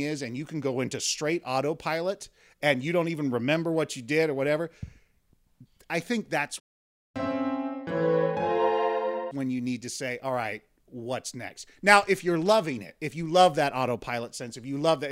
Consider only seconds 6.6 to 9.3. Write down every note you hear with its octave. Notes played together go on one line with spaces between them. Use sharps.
C4 C#4 E5
E3 A3 C4 B4 C#5
A3 F4 C5 G#5 A#5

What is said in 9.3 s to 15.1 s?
when you need to say, all right, what's next? Now, if you're loving it, if you love that autopilot sense, if you love that,